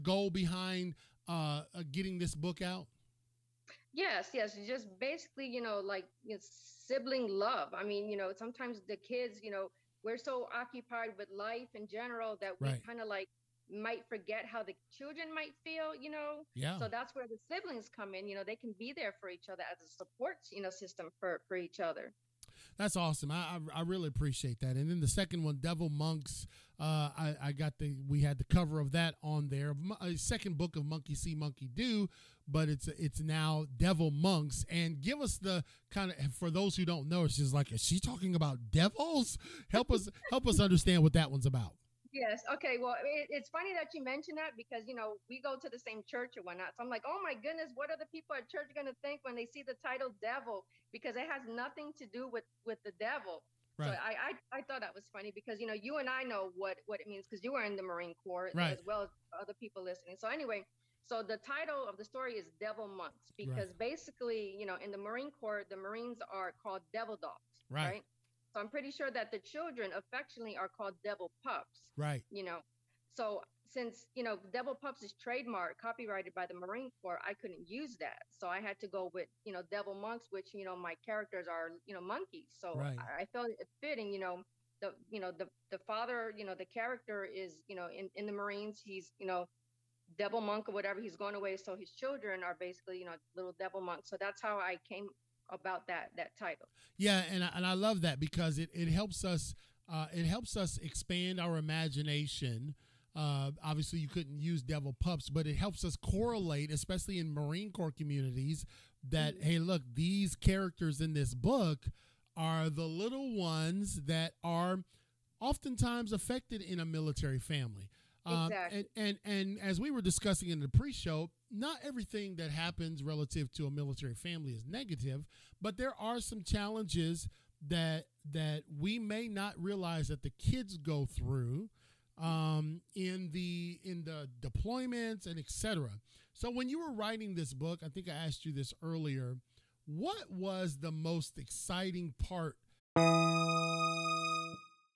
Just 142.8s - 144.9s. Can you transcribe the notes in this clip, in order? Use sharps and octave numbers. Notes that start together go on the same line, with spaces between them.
E3 D#6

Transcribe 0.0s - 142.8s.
goal behind uh, uh getting this book out? Yes, yes. Just basically, you know, like you know, sibling love. I mean, you know, sometimes the kids, you know, we're so occupied with life in general that we Right. kind of like might forget how the children might feel, you know. Yeah. So that's where the siblings come in. You know, they can be there for each other as a support, you know, system for for each other. That's awesome. I, I I really appreciate that. And then the second one, Devil Monks. Uh, I I got the we had the cover of that on there. A second book of Monkey See, Monkey Do, but it's it's now Devil Monks. And give us the kind of for those who don't know, it's just like is she talking about devils? Help us help us understand what that one's about. Yes. Okay. Well, it, it's funny that you mentioned that because you know we go to the same church and whatnot. So I'm like, oh my goodness, what are the people at church going to think when they see the title "Devil"? Because it has nothing to do with with the devil. So Right. I, I I thought that was funny because you know you and I know what what it means because you were in the Marine Corps Right. as well as other people listening. So anyway, so the title of the story is Devil Monks because basically you know in the Marine Corps the Marines are called devil dogs, Right. So I'm pretty sure that the children affectionately are called devil pups Right. you know so since you know devil pups is trademark copyrighted by the marine corps i couldn't use that so i had to go with you know devil monks which you know my characters are you know monkeys so Right. I, I felt it fitting you know the you know the the father you know the character is you know in in the marines he's you know devil monk or whatever he's going away so his children are basically you know little devil monks so that's how i came about that that title Yeah, and I, and I love that because it, it helps us uh, it helps us expand our imagination. Uh, obviously, you couldn't use devil pups, but it helps us correlate, especially in Marine Corps communities, that hey, look, these characters in this book are the little ones that are oftentimes affected in a military family. Um, Exactly. and, and and as we were discussing in the pre-show, not everything that happens relative to a military family is negative, but there are some challenges that that we may not realize that the kids go through um, in the in the deployments and etc. So when you were writing this book, I think I asked you this earlier. What was the most exciting part